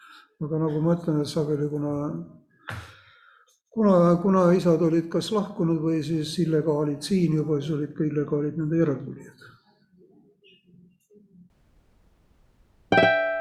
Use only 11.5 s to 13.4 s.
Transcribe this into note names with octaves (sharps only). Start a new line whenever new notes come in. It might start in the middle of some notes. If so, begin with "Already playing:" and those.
G5
E5
G5